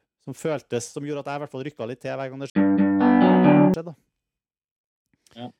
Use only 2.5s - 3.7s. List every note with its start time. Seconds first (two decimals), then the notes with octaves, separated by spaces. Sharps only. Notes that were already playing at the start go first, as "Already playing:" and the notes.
2.56 G2
2.78 G2
3.01 B3
3.22 F#3
3.44 D3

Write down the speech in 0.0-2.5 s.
som føltes Som gjorde at jeg i hvert fall rykka litt til hver gang det